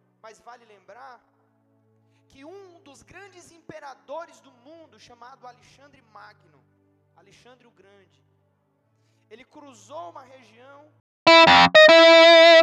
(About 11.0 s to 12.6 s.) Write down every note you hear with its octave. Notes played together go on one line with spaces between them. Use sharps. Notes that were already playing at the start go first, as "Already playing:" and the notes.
E4
F2
D#5
E4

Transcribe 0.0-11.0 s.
mas vale lembrar que um dos grandes imperadores do mundo, chamado Alexandre Magno, Alexandre o Grande, ele cruzou uma região